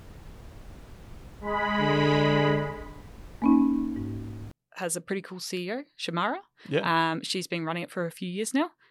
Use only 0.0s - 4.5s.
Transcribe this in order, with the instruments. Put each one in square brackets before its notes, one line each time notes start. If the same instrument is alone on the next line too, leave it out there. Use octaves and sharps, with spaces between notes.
[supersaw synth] G#3 B5
[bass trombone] D3
[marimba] A#3 C#4 D#4
G#2